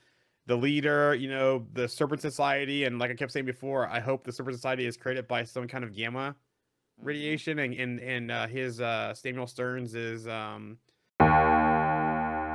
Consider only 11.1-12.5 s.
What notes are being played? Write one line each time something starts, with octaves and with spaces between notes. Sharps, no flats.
D#2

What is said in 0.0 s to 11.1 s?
the leader, you know, the Serpent Society, and like I kept saying before, I hope the Serpent Society is created by some kind of gamma mhm. radiation, and and and uh, his uh, Samuel Stearns is um,